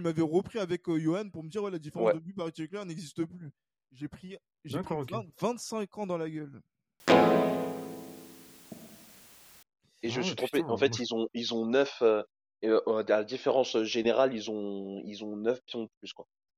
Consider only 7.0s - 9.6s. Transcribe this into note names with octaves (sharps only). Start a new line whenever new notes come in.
F2 A2 E3 G#3 B3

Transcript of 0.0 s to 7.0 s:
Il m'avait repris avec euh, Johan pour me dire ouais, la différence ouais. de but par clair n'existe plus. J'ai pris, j'ai pris okay. 20, 25 ans dans la gueule.